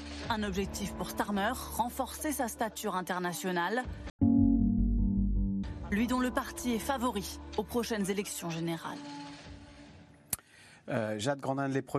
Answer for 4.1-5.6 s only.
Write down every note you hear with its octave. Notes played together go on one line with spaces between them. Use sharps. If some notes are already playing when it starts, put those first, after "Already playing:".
G2 A#3 C#4
G1
G2
G1
G2
G1
G2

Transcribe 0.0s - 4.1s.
Un objectif pour Starmer, renforcer sa stature internationale,